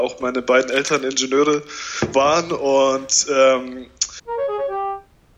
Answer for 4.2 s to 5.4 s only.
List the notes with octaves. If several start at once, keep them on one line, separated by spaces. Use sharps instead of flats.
A#4
C#5
G#4
C#5
G4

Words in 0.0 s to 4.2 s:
Auch meine beiden Eltern Ingenieure waren. Und ähm,